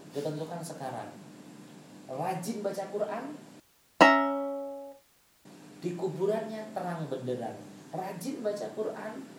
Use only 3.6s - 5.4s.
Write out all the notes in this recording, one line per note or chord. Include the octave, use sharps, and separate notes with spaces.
C#4 E5 A#5